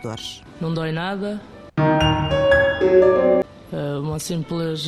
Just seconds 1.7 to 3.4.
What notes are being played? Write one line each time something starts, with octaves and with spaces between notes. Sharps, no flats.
D#3
F7
C#5
G#6
F#3
D5
C4